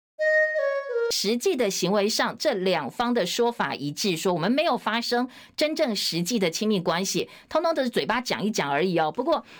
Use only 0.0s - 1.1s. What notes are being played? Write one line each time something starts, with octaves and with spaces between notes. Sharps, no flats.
D#5
D#5
C#5
B4
A#4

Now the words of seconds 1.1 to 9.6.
实际的行为上，这两方的说法一致，说我们没有发生真正实际的亲密关系，通通都是嘴巴讲一讲而已哦。不过，